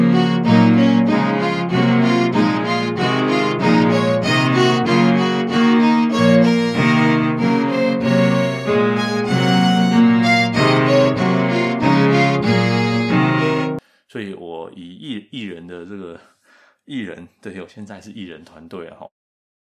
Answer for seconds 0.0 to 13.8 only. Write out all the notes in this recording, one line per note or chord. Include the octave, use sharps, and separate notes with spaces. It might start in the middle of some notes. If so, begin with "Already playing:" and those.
Already playing: C#3 F3 A#3
F#4
A#2 F#3 A#3 D#4
C#4
C#3 F3 G#3 D#4
F4
C3 F#3 A#3 F#4
F4
A#2 F3 G#3 D#4
F4
C3 D#3 G#3 F#4
F4
A#2 F3 G#3 D#4
C#5
C3 D#3 A#3 D#5
F#4
C#3 F#3 A#3 F4
F#4
D#3 A#3 F#4
D#4
A#2 F3 A#3 C#5
A#4
C3 D#3 A#3
C#3 F#3 A#3 A#4
C5
C3 F#3 A#3 C#5
A#2 G#3
G#5
C3 F#3 A#3 F#5
A#2 F#3 A#3
F5
C3 D#3 G#3 D#5
C#5
C3 F#3 A#3 F#4
F4
C#3 F3 G#3 D#4
F4
A#2 F#3 A#3 G#4
C3 D#3 F#3
A#4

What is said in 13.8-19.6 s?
所以我以艺艺人的这个艺人，对，我现在是艺人团队哈。